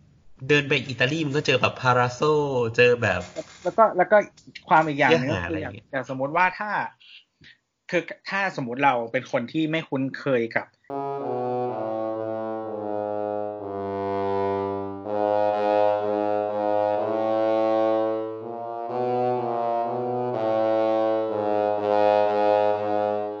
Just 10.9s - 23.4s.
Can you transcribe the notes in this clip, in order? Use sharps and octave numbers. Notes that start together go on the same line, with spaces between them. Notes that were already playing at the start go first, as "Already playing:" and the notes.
Already playing: C#3
B2
A2
A2
G#2
G2
G#2
G#2
G#2
G#2
A2
A#2
B2
A#2
B2
A2
G#2
G#2
G#2
G#2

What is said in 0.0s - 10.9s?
เดินไปอิตาลีมึงก็เจอแบบพาราโซเจอแบบแล้วก็แล้วก็ความอีกอย่างหนึงก็เรื่องหาคืออะไรอย่างเงี้ยอย่างสมมติว่าถ้าคือถ้าสมมติเราเป็นคนที่ไม่คุ้นเคยกับ